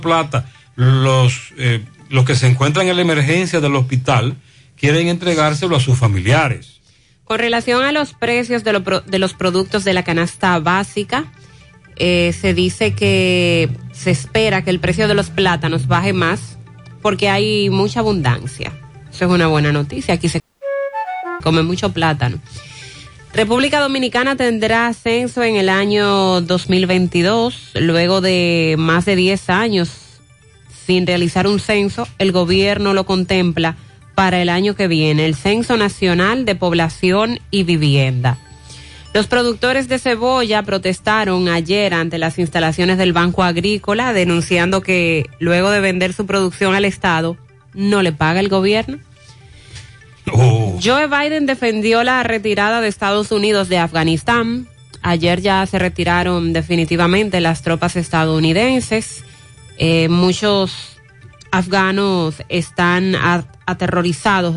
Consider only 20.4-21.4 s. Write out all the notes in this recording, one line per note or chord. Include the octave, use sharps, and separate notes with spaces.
C#5
A5
F#5
F4